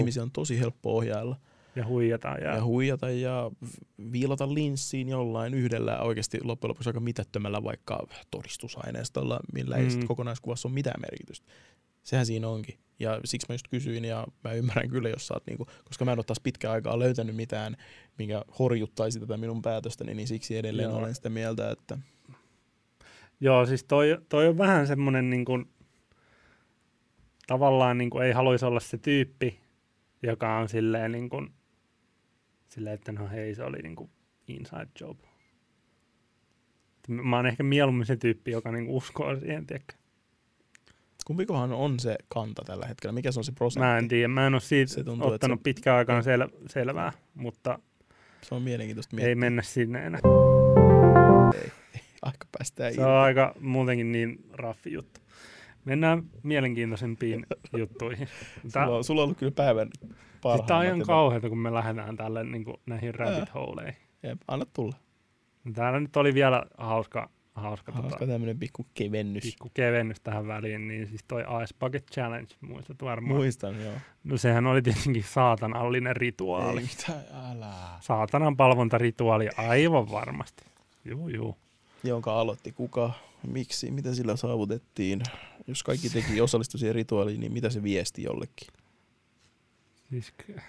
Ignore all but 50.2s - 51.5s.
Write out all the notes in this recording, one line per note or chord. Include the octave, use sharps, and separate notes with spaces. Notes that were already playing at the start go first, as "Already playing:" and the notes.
F2 C3 G3 C5
F2 C3 G3 A4
G4
F4
F4
B2 G3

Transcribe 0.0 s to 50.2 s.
ihmisiä on tosi helppo ohjailla ja huijata. Ja, ja, ja huijata ja viilata linssiin jollain yhdellä oikeasti loppujen lopuksi aika mitättömällä vaikka todistusaineistolla, millä ei Mm. sit kokonaiskuvassa ole mitään merkitystä. Sehän siinä onkin. Ja siksi mä just kysyin ja mä ymmärrän kyllä, jos sä oot niinku, koska mä en ole taas pitkään aikaa löytänyt mitään, mikä horjuttaisi tätä minun päätöstäni, niin siksi edelleen Joo. olen sitä mieltä, että Joo, siis toi, toi on vähän semmoinen niin kuin, tavallaan niin kuin ei haluaisi olla se tyyppi, joka on silleen niin kuin, silleen, että no hei, se oli niin kuin inside job. Mä oon ehkä mieluummin se tyyppi, joka niin uskoo siihen, tiedätkö? kumpikohan on se kanta tällä hetkellä, mikä se on se prosentti? Mä en tiedä, mä en ole siitä Se tuntuu, ottanut se- pitkään aikaan sel, selvää, mutta Se on mielenkiintoista ei miettiä. mennä sinne enää.